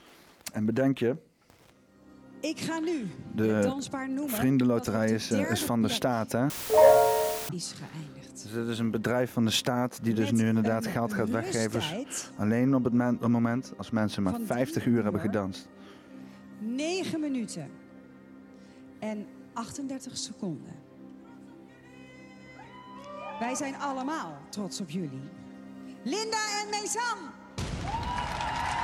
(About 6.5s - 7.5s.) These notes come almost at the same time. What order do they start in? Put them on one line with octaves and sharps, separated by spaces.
A4 D#5 A#5 C#5 F5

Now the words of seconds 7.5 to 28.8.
Is geëindigd. Dus het is een bedrijf van de staat die dus Met nu inderdaad geld gaat weggeven. Alleen op het men- op het moment als mensen maar van 50 drie uur hebben gedanst. 9 minuten en 38 seconden. Wij zijn allemaal trots op jullie. Linda en Meisam.